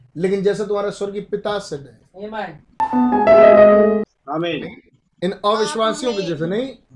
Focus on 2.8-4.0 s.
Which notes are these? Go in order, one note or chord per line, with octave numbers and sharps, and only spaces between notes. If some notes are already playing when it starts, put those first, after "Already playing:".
Already playing: A5
B3
G#3 G#5
G#3 E5
D#5
G#3
D#5
A3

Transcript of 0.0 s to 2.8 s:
लेकिन जैसे तुम्हारा स्वर्गीय पिता सिद्ध है Amen.